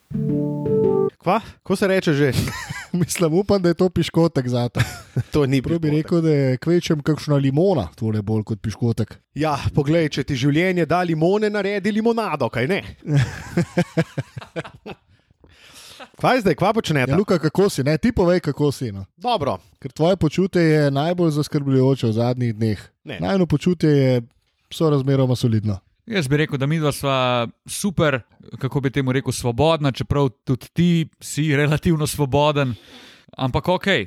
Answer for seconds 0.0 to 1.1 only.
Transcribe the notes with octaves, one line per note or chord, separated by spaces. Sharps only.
D3 F#3 A3
D4
B2 G3 A4
G4